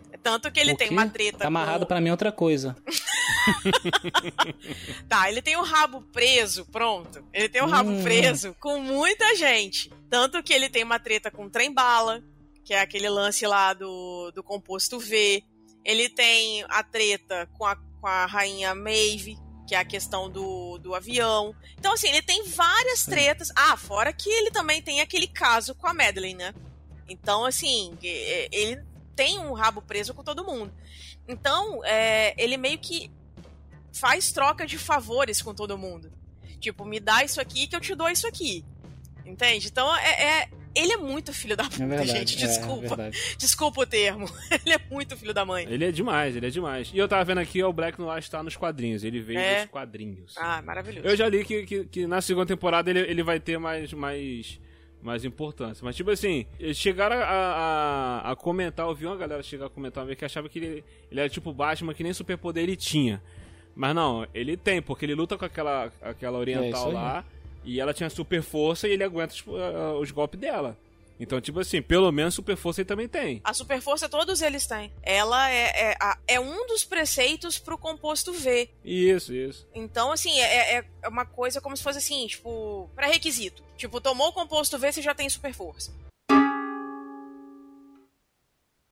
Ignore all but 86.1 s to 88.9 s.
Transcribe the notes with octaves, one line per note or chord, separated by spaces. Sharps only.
C#4 G4 G#4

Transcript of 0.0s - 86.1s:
É Tanto que ele O tem quê? uma treta Tá amarrado com... pra mim é outra coisa. Tá, ele tem o rabo preso, pronto. Ele tem o rabo Hum. preso com muita gente. Tanto que ele tem uma treta com o trem-bala, que é aquele lance lá do, do composto V. Ele tem a treta com a, com a rainha Maeve, que é a questão do, do avião. Então, assim, ele tem várias tretas. Ah, fora que ele também tem aquele caso com a Madeleine, né? Então, assim, ele tem um rabo preso com todo mundo. Então, é, ele meio que faz troca de favores com todo mundo. Tipo, me dá isso aqui que eu te dou isso aqui. Entende? Então, é, é- ele é muito filho da puta, É verdade. gente. é, Desculpa. verdade. Desculpa o termo. ele é muito filho da mãe. Ele é demais, ele é demais. E eu tava vendo aqui, ó, o Black Noir está nos quadrinhos. Ele veio É. dos quadrinhos. Ah, maravilhoso. Eu já li que, que, que na segunda temporada ele, ele vai ter mais, mais, mais importância. Mas, tipo assim, eles chegaram a, a, a comentar, eu vi uma galera chegar a comentar uma vez que achava que ele, ele era tipo Batman, que nem superpoder ele tinha. Mas não, ele tem, porque ele luta com aquela, aquela É oriental aí. lá, e ela tinha super força e ele aguenta tipo, ah, os golpes dela. Então, tipo assim, pelo menos super força ele também tem. A super força todos eles têm. Ela é, é, a- é um dos preceitos pro composto V. Isso, isso. Então, assim, é, é- é uma coisa como se fosse assim, tipo, pré-requisito. Tipo, tomou o composto V, você já tem super força.